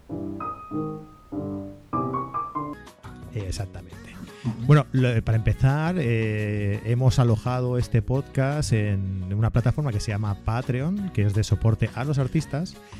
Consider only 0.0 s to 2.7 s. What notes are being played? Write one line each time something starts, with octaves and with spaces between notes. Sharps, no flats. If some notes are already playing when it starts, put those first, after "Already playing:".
G2 E3
D#6
G#2 D#3
G2 D3
E2 C3 E3 D6
C#6
D6
D3 C6